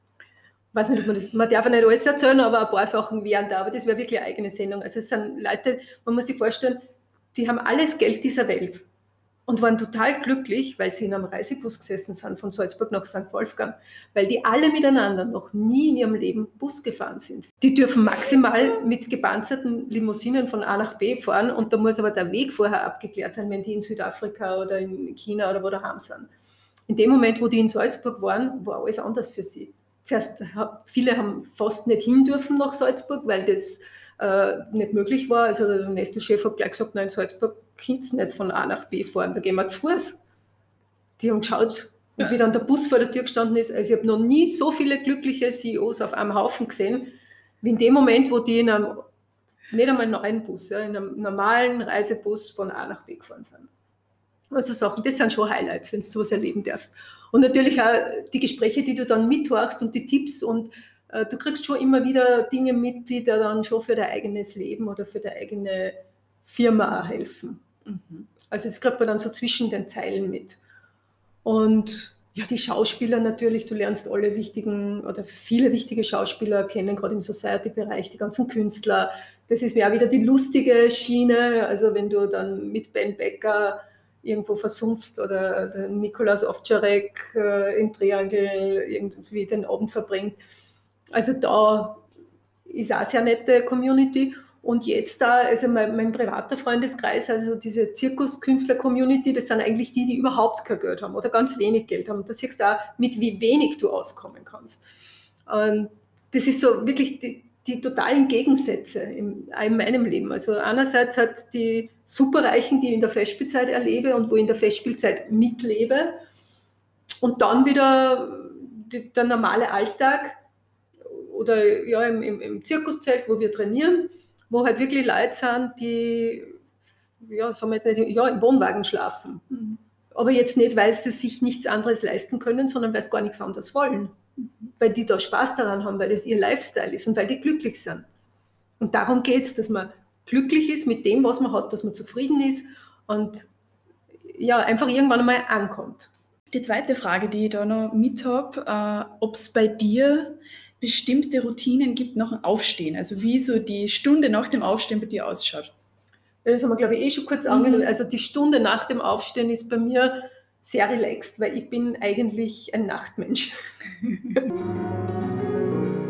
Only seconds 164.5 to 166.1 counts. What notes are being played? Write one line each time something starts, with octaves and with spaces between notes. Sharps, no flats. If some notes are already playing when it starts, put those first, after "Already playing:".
Already playing: F#3 F4
G#2
G#2
F#3
F#3 F#4
B2
B2 G#4
F#3
D#3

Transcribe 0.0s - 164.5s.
weiß nicht, ob man das, man darf ja nicht alles erzählen, aber ein paar Sachen wären da, aber das wäre wirklich eine eigene Sendung. Also es sind Leute, man muss sich vorstellen, die haben alles Geld dieser Welt und waren total glücklich, weil sie in einem Reisebus gesessen sind von Salzburg nach St. Wolfgang, weil die alle miteinander noch nie in ihrem Leben Bus gefahren sind. Die dürfen maximal mit gepanzerten Limousinen von A nach B fahren und da muss aber der Weg vorher abgeklärt sein, wenn die in Südafrika oder in China oder wo daheim sind. In dem Moment, wo die in Salzburg waren, war alles anders für sie. Zuerst, viele haben fast nicht hin dürfen nach Salzburg, weil das äh, nicht möglich war. Also der Nestle-Chef hat gleich gesagt, nein, in Salzburg könnt nicht von A nach B fahren, da gehen wir zu Fuß. Die haben geschaut, und wie dann der Bus vor der Tür gestanden ist, also ich habe noch nie so viele glückliche CEOs auf einem Haufen gesehen, wie in dem Moment, wo die in einem, nicht einmal neuen Bus, ja, in einem normalen Reisebus von A nach B gefahren sind. Also Sachen, das sind schon Highlights, wenn du sowas erleben darfst. Und natürlich auch die Gespräche, die du dann mithörst und die Tipps und du kriegst schon immer wieder Dinge mit, die dir dann schon für dein eigenes Leben oder für deine eigene Firma auch helfen. Mhm. Also das kriegt man dann so zwischen den Zeilen mit. Und ja, die Schauspieler natürlich, du lernst alle wichtigen oder viele wichtige Schauspieler kennen, gerade im Society-Bereich, die ganzen Künstler. Das ist ja wieder die lustige Schiene. Also wenn du dann mit Ben Becker irgendwo versumpfst oder der Nikolaus Ovtcharek äh, im Triangel irgendwie den Abend verbringt. Also da ist auch eine sehr nette Community. Und jetzt da, also mein, mein privater Freundeskreis, also diese Zirkuskünstler-Community, das sind eigentlich die, die überhaupt kein Geld haben oder ganz wenig Geld haben. Da siehst du auch, mit wie wenig du auskommen kannst. Und das ist so wirklich die, die totalen Gegensätze in, in, meinem Leben. Also einerseits hat die Superreichen, die ich in der Festspielzeit erlebe und wo ich in der Festspielzeit mitlebe, und dann wieder die, der normale Alltag oder ja, im, im, im Zirkuszelt, wo wir trainieren wo halt wirklich Leute sind, die, ja, sagen wir jetzt nicht, ja, im Wohnwagen schlafen. Mhm. Aber jetzt nicht, weil sie sich nichts anderes leisten können, sondern weil sie gar nichts anderes wollen. Mhm. Weil die da Spaß daran haben, weil das ihr Lifestyle ist und weil die glücklich sind. Und darum geht es, dass man glücklich ist mit dem, was man hat, dass man zufrieden ist und ja, einfach irgendwann einmal ankommt. Die zweite Frage, die ich da noch mit habe, äh, ob es bei dir bestimmte Routinen gibt nach dem Aufstehen, also wie so die Stunde nach dem Aufstehen bei dir ausschaut. Das haben wir, glaube ich, eh schon kurz mhm. angenommen. Also die Stunde nach dem Aufstehen ist bei mir sehr relaxed, weil ich bin eigentlich ein Nachtmensch.